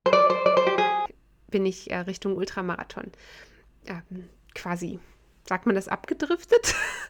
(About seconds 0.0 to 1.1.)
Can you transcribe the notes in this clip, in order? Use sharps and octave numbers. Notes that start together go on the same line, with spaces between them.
C5
D5
C5
D5
C5
G4
G#4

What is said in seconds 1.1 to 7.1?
bin ich äh, Richtung Ultramarathon ähm, quasi sagt man das, abgedriftet?